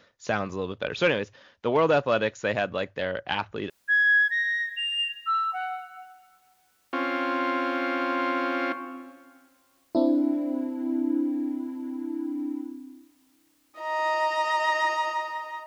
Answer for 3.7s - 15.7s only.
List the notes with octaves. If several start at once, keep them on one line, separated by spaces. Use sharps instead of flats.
G#6
A#6
F7
E6
F#5
C4 C#4 F4
C4 D4 E4
D#5 A#5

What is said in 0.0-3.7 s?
sounds a little bit better. So, anyways, the World Athletics they had like their athlete